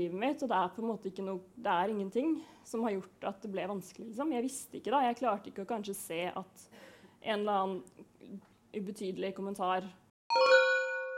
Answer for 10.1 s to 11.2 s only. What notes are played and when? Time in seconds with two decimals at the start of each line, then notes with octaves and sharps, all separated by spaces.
10.30 A#5
10.36 C5
10.41 C#6
10.46 C5
10.51 F#6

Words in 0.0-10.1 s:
livet mitt. Og det er på en måte ikke noe, det er ingenting som har gjort at det ble vanskelig. Liksom. Jeg visste ikke da. Jeg klarte ikke å kanskje se at en eller annen ubetydelig kommentar